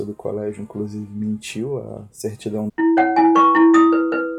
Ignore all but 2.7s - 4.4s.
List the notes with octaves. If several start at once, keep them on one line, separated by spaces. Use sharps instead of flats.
E4
C#5 F#5
E4 G#5
B4 C#6
E4
E4 D#6
B4
B4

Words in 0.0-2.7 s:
do colégio, inclusive, mentiu a certidão